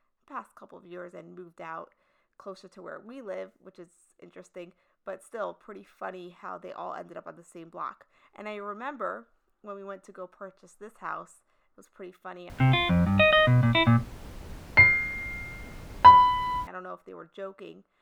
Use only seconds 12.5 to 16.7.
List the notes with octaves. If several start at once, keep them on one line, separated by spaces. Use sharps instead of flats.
C3
F4
F2
G2
D#5
D#5
B2
A#2
E4
A#2
C7
B5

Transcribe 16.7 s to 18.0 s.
I don't know if they were joking,